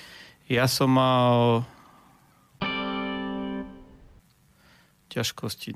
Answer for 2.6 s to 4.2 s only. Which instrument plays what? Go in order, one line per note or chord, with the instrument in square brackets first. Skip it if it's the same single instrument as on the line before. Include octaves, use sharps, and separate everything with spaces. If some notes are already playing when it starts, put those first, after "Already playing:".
[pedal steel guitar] G3 C4 A4 D5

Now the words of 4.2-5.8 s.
ťažkosti.